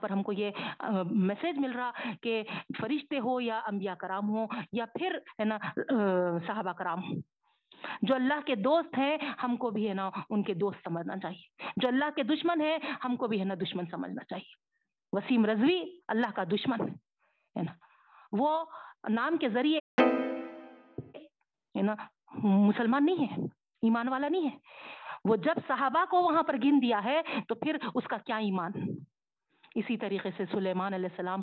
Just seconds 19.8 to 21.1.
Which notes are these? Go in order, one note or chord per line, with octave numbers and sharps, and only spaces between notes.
B3 C4 E4 A4 D#5